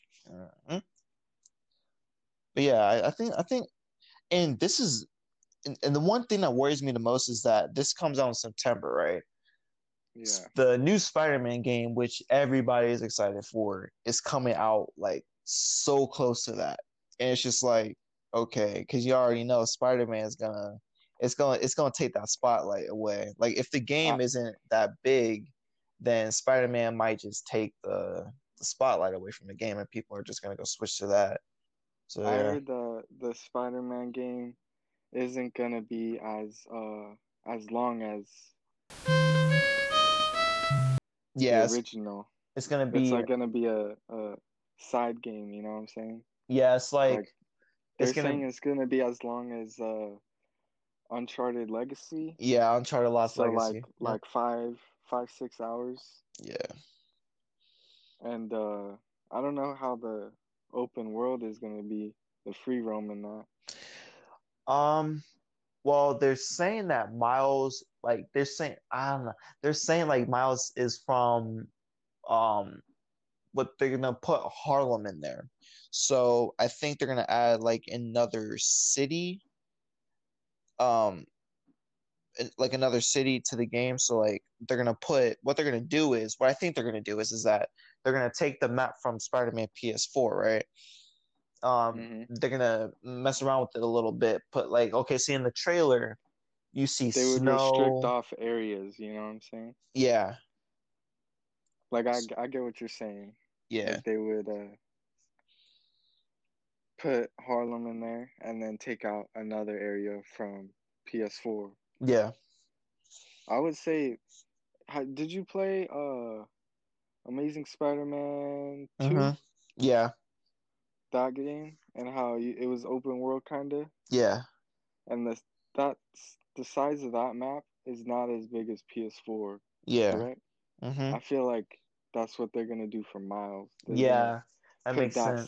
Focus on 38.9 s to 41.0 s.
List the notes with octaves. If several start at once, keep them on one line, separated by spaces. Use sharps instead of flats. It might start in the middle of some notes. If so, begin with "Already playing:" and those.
D#3 C5
C#5
D#5
E5
C#3
C3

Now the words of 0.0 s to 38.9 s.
Uh, But yeah, I, I think I think, and this is, and, and the one thing that worries me the most is that this comes out in September, right? Yeah. the new Spider-Man game, which everybody is excited for, is coming out like so close to that, and it's just like okay, because you already know Spider-Man is gonna, it's gonna, it's gonna take that spotlight away. Like if the game I, isn't that big, then Spider-Man might just take the the spotlight away from the game, and people are just gonna go switch to that. So I yeah, heard the the Spider-Man game isn't gonna be as uh as long as